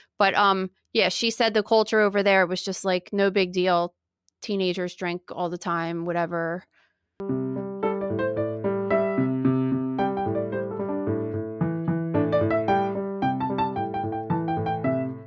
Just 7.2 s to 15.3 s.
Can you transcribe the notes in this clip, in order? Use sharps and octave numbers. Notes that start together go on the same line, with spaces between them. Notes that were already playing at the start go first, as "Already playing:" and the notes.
Already playing: G3
C3
G3
G3 A4
D5
A2
C5
A2 D5
G3
G3 E5
C3
C3
C3
G3 G5
G5
A2
D5
G3 C5
A4
G3
D4
A2
A2
E3
E3
A2 D4
D5
A2
E5
G3 G5
G3
C3 G5
A5
G3
A5
A2 G5
G5
A2
G5
E3 A5
G5
A2
G5
C3 E5